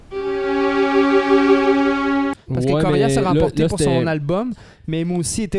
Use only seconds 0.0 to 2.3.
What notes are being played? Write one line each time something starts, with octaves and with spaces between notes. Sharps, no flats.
C#4 G4